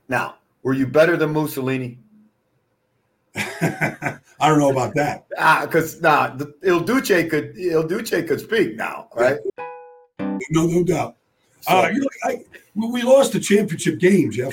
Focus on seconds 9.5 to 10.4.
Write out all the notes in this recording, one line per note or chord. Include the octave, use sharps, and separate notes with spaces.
B4 G#5 B5
G3 C4 D4 B4 D5 D#5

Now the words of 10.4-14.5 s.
No, no doubt. So, uh, you know, I, we lost the championship game, Jeff.